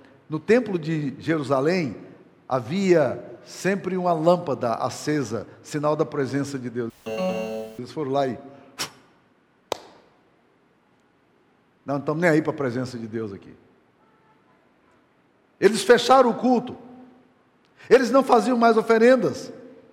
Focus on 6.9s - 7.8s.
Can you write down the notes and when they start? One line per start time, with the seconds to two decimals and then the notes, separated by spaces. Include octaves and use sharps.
7.06 A2
7.18 F#3
7.29 A2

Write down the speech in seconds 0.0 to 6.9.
No templo de Jerusalém havia sempre uma lâmpada acesa, sinal da presença de Deus.